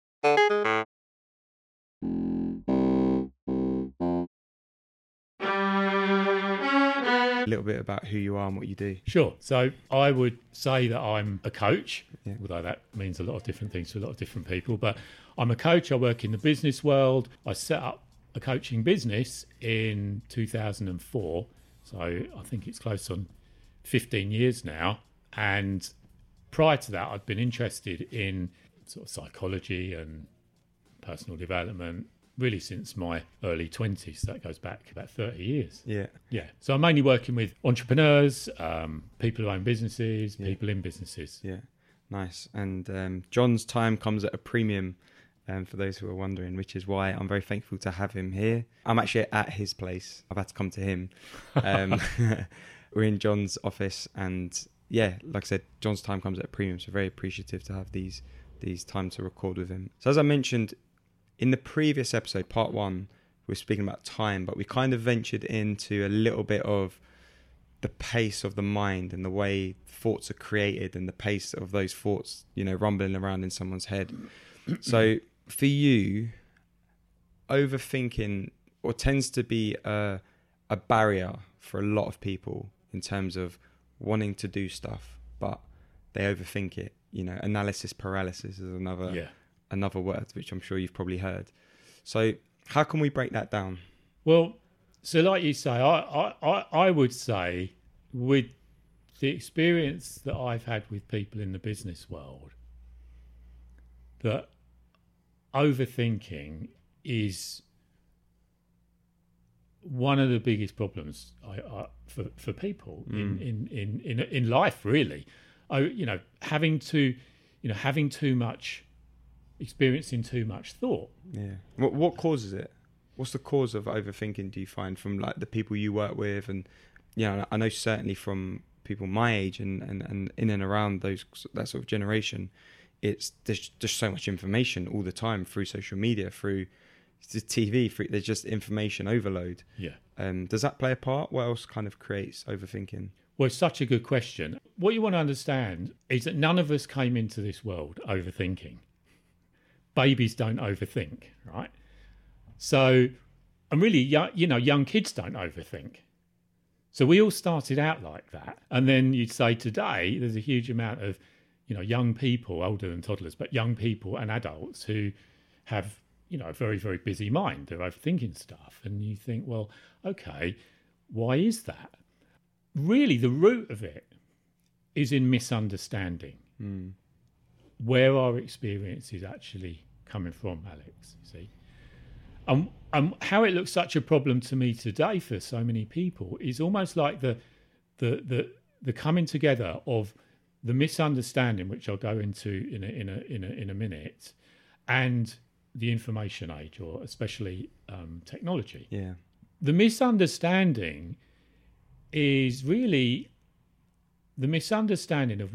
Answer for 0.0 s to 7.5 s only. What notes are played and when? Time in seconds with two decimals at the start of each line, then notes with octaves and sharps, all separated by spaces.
0.24 D3
0.37 G#4
0.50 G#3
0.64 A2
2.01 F1
2.68 C2
3.47 C2
4.00 F2
5.41 G3
6.60 C#4
7.02 B3